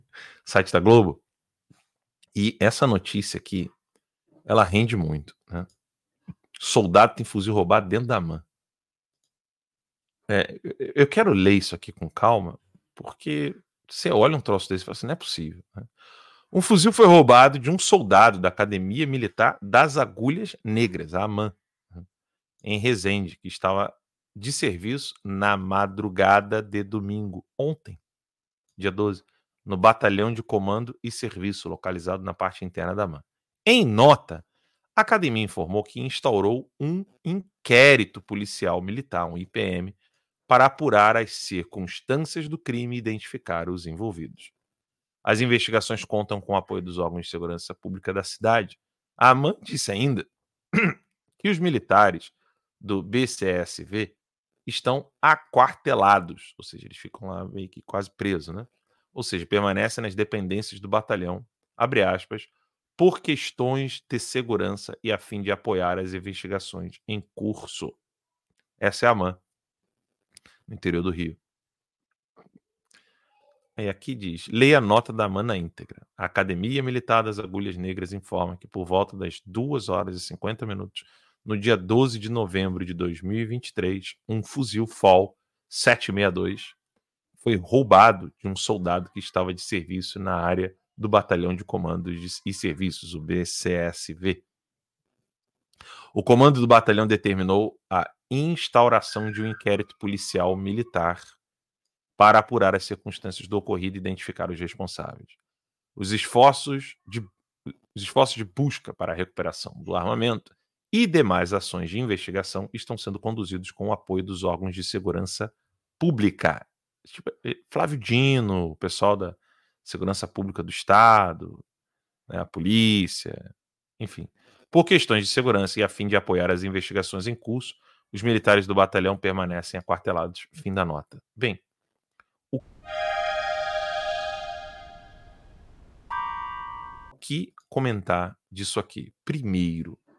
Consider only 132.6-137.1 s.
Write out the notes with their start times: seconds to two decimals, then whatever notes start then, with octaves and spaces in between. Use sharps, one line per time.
132.81 D#5 F5 G5 G#6
136.10 A#5 B5 C#6 D6 G6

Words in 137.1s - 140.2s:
que comentar disso aqui? Primeiro,